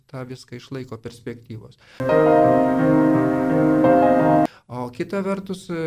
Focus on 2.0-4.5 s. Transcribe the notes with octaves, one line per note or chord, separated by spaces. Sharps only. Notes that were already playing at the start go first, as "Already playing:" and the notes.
Already playing: C3 C5
D#3 C4 A#4 D#5
F5 A#5
C3
D#3 C4
C3
D#3 C4
C3 C5 F5
D#5 G#5
D#3 C4 F5 A#5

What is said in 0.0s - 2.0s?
tą viską išlaiko perspektyvos.